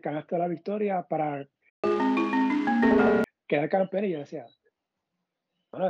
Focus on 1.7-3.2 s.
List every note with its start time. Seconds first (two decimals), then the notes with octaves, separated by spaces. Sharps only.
1.84 G#3 F4
2.00 C4
2.17 E4
2.33 C4
2.50 D4
2.67 A#3
2.83 A3 C4
2.91 G#3
2.99 G3 A3
3.07 G#3